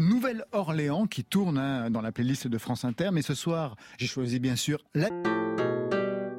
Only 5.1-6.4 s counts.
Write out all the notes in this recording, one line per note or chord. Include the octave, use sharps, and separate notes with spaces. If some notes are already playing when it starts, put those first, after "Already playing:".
Already playing: F3
A2 G4
B2 G#4
G3 G4